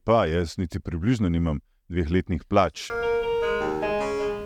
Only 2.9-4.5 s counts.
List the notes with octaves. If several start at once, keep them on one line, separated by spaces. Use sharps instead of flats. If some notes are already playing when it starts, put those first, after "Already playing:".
Already playing: A#3
A#4
A#4
G#3
D#2
G#3
C#3
G#3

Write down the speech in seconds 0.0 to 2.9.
pa, jaz niti približno nimam dveh letnih plač